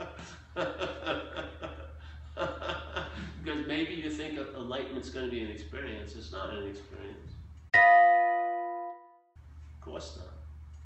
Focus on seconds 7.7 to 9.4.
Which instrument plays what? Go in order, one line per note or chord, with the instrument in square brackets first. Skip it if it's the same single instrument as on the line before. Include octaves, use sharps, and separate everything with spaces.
[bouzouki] F4 B4 D#5 [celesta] A#6 B6